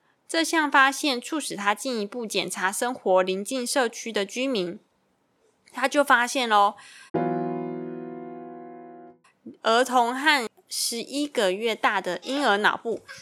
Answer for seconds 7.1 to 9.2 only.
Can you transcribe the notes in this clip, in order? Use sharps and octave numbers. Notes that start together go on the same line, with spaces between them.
E3 F#3 B3 F4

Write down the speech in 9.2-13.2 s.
儿童和十一个月大的婴儿脑部